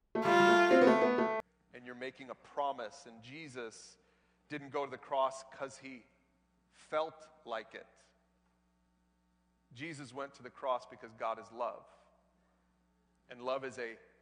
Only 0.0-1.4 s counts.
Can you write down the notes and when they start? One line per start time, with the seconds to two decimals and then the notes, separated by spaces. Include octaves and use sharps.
0.15 A3
0.25 G3 F4
0.40 G3
0.48 A3
0.71 C4
0.81 B3
0.87 A3
1.01 B3
1.18 A3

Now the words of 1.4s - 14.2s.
and you're making a promise. And Jesus didn't go to the cross because he felt like it. Jesus went to the cross because God is love. And love is a